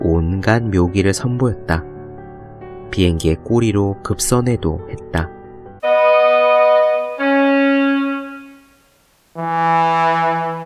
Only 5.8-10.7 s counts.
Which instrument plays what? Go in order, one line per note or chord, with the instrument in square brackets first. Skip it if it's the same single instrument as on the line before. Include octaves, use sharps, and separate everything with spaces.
[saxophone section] B3 D#5
C#4
[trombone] E3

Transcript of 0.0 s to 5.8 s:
온갖 묘기를 선보였다. 비행기의 꼬리로 급선회도 했다.